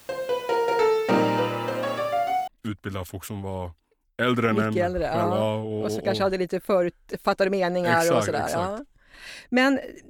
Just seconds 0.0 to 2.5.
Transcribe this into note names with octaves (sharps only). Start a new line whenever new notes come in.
C5
B4
A#4
A#4
A4
A#2 G3 C4 D#4 A#4
B4
C5
C#5
D5
F5
F#5